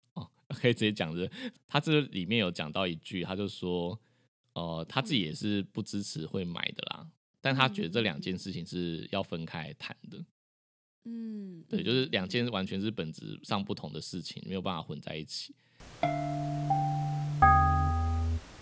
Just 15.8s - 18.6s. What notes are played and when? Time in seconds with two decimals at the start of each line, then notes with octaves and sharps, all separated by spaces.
16.03 D3 E5 F5
16.70 G5
17.42 E2 G5 D#6 G#6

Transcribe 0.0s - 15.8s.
哦， 可以直接讲的。他这里面有讲到一句，他就说，呃，他自己也是不支持会买的啦，但他觉得这两件事情是要分开谈的。嗯，对，嗯就是两件完全是本质上不同的事情，没有办法混在一起。